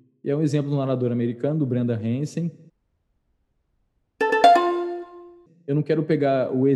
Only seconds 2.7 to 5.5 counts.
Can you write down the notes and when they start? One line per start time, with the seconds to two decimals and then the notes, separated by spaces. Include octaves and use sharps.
4.21 A4
4.32 A4
4.44 F5
4.55 F4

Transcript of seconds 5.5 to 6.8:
Eu não quero pegar